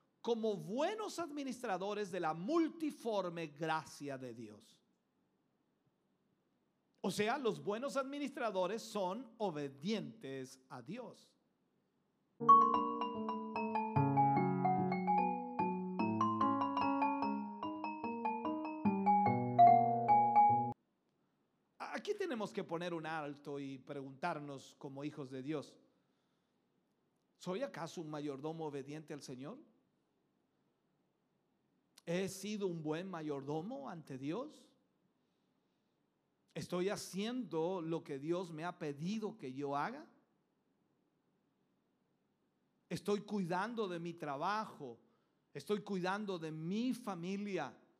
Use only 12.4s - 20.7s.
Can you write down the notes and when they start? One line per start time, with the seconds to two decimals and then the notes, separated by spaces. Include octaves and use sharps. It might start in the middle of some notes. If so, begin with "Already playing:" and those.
Already playing: D3 A#3
12.49 C#6
12.61 C6
12.74 D4 B5
13.01 B5
13.15 A3
13.29 B5
13.55 A3 A#5
13.75 A5
13.96 C#3 A5
14.17 G#5
14.36 F#3 G5
14.65 F#5
14.78 F#3
14.92 G5
15.07 G#5
15.18 B3 A5
15.59 F#3 A5
15.99 A2 A#5
16.21 C6
16.40 C#4 C6
16.61 B5
16.77 B5
16.81 C#4 A#5
17.02 A5
17.22 G#3 A#5
17.63 D#4 B5
17.84 A#5
18.03 A#3 A#5
18.25 A5
18.44 D#4 B5
18.65 A#5
18.85 G3 A5
19.06 G#5
19.26 B2 G5
19.59 F5
19.67 A#3 F#5
20.08 A#3 G#5
20.36 G#5
20.49 B2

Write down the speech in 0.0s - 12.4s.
como buenos administradores de la multiforme gracia de Dios. O sea, los buenos administradores son obedientes a Dios.